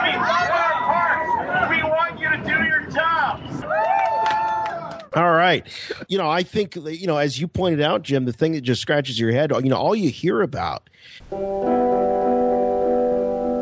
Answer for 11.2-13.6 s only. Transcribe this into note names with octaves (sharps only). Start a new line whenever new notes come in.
G3
B3 E4
G3
B3 E4
G3
B3 E4
G3
B3 E4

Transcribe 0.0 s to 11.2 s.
We love our parks. We want you to do your jobs. All right. You know, I think, you know, as you pointed out, Jim, the thing that just scratches your head, you know, all you hear about